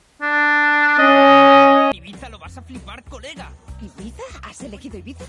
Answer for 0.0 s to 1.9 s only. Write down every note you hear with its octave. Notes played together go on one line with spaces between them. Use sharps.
D4
C#4 D#5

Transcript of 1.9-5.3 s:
Ibiza lo vas a flipar, colega. ¿Ibiza? ¿Has elegido Ibiza?